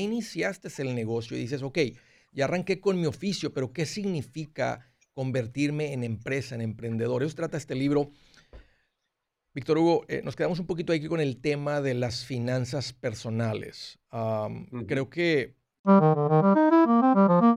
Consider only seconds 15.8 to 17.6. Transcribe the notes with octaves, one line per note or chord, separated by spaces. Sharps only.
G3
D#3
D3
D#3
G3
D#4
E4
A#3
C4
G3
F3
A#3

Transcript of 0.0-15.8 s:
iniciaste el negocio y dices, ok, ya arranqué con mi oficio, pero ¿qué significa convertirme en empresa, en emprendedor? Eso trata este libro. Víctor Hugo, eh, nos quedamos un poquito aquí con el tema de las finanzas personales. Creo que